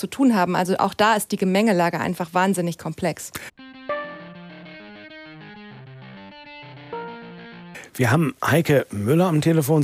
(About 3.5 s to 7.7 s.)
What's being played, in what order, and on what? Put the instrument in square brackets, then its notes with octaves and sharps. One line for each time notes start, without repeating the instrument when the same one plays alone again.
[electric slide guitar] C4
C4
[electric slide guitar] D#4 [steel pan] D5
[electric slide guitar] F3
F3
F3
D#4
D#4
G#3
D#4
D#4
D#3
G#3
G#3
C3
C3
G3
D4
D4
D4
C3
D4
[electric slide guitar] F3 [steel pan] A#4
[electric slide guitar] A#3
F3
A#3
F3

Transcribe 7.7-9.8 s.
Wir haben Heike Müller am Telefon.